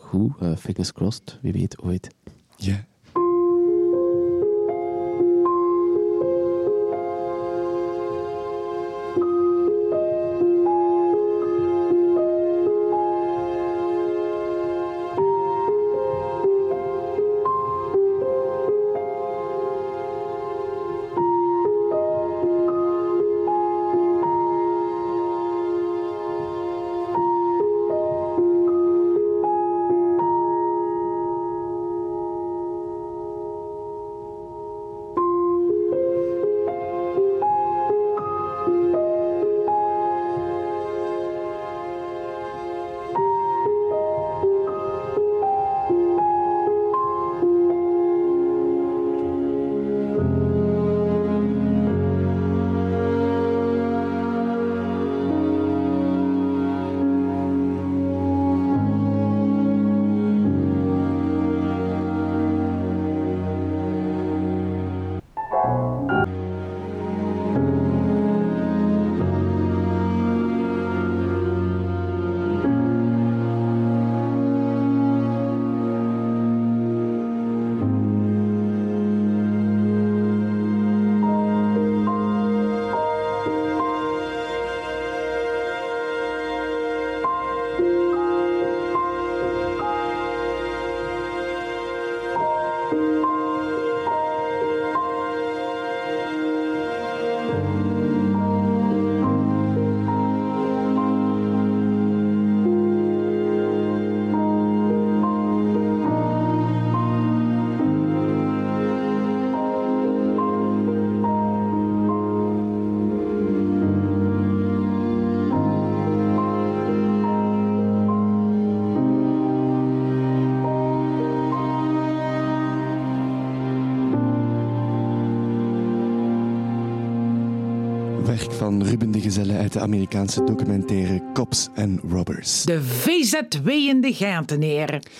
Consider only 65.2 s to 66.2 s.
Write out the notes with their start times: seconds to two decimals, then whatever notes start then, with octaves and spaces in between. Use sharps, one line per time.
65.37 A5
65.51 C5 E5 F#5 G#5 B5 C#6
65.64 B1
65.97 F#2
66.09 D#2 G#2 F#4 G5 F6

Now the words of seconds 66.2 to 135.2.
Vrijgezellen uit de Amerikaanse documentaire Cops and Robbers. De VZW in de Genteneren.